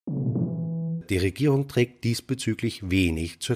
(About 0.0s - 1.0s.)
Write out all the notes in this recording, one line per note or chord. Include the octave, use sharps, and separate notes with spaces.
C#3
B2
A2
E3